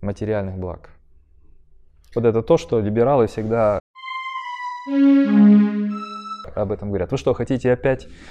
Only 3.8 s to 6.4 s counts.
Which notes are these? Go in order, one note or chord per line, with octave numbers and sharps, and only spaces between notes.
C6
B5
C#4
G#3
E6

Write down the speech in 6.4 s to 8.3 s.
об этом говорят. Вы что, хотите опять